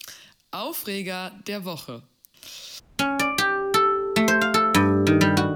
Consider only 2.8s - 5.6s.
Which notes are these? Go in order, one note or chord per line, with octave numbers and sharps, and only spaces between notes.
C#4
D5
G4
A4
A3
C5
F5
A4
G2
D#3
G3
F#4